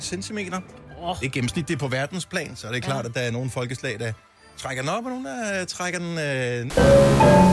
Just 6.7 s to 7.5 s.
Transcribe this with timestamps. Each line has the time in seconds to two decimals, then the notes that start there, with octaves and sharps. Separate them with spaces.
6.77 C#2 C#5
7.20 F#2 F#3 D5 A5